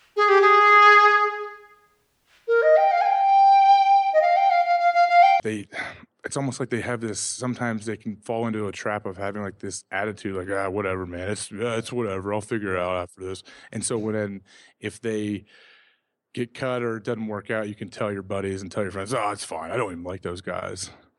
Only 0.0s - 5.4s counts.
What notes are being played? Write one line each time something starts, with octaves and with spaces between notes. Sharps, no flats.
G#4
G4
G#4
A#4
D#5
G5
F5
G#5
G5
D#5
F5
G5
F5
F5
F5
F5
F5
G5